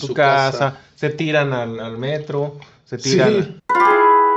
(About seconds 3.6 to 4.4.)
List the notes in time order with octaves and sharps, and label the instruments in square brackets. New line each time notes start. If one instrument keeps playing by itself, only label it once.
[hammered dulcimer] B4
F4
G4
G#4
E4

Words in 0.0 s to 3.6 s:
su, su casa, casa. se tiran al, al metro, se Sí, tiran...